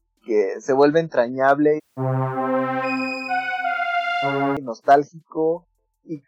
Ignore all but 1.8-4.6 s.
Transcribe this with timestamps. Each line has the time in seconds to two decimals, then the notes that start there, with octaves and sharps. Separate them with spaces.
1.97 C3
2.35 C4
2.83 D#7
3.28 F#5
3.64 F5
4.22 C#3